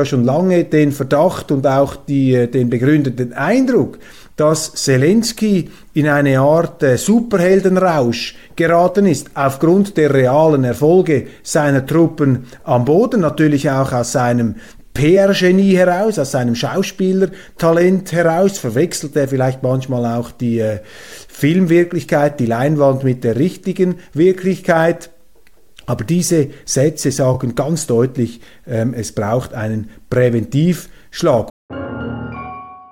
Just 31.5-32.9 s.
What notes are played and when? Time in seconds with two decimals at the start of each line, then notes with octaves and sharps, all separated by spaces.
31.70 G1 F3 C4 D4 C#5 F6
31.85 D#1
32.00 D#1 G#1 F6
32.32 F#5 C#6 D7